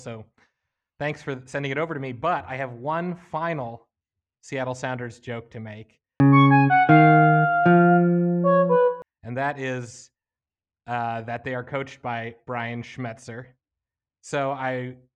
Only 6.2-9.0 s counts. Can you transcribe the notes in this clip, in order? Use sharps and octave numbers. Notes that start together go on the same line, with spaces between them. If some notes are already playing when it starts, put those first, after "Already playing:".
Already playing: C#3
C#6
G#5
F#5
D#3 F5
F3
C#5
B4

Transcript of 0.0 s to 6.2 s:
So thanks for sending it over to me. But I have one final Seattle Sounders joke to make,